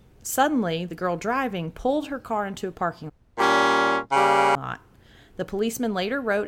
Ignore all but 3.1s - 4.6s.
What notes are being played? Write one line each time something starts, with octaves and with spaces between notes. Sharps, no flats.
A#2 G3 C#4
C#3 G3 A#3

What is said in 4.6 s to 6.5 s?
lot. The policeman later wrote